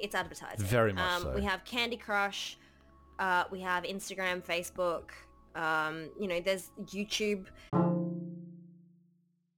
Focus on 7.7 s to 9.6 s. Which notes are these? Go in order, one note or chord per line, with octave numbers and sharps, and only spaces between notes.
D3 F3 E4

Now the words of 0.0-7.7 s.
It's advertising. Very much um, so. We have Candy Crush. Uh, we have Instagram, Facebook. Um, you know, there's YouTube.